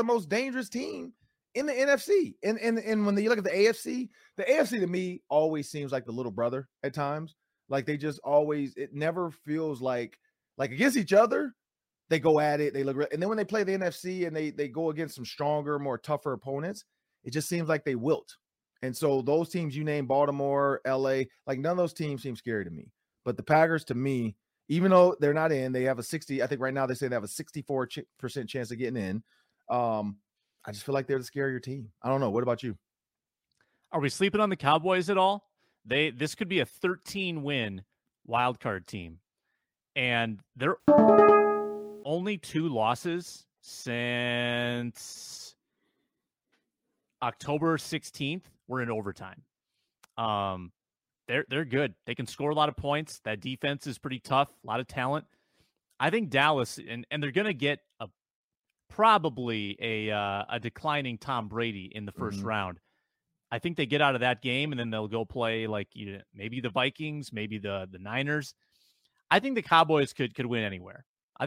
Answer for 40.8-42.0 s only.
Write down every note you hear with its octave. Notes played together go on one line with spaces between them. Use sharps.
D4
A3
G#4
G#4
G#4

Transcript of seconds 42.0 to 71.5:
only two losses since October 16th We're in overtime. Um they're they're good. They can score a lot of points. That defense is pretty tough, a lot of talent. I think Dallas and and they're going to get a probably a uh, a declining Tom Brady in the 1st mm-hmm. round. I think they get out of that game and then they'll go play like you know, maybe the Vikings, maybe the the Niners. I think the Cowboys could could win anywhere. I